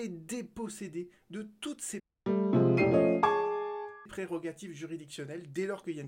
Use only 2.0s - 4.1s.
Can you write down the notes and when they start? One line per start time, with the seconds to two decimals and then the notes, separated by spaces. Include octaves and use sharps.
2.26 G3 A3
2.53 C3 F3 G#3
2.77 E1 A2 G4 D5 C7 D#7
2.91 F3 A3 C#4 C#5 D#5
3.23 G#4 A5 C#6 D6 G#6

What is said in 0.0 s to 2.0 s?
est dépossédée de toutes ses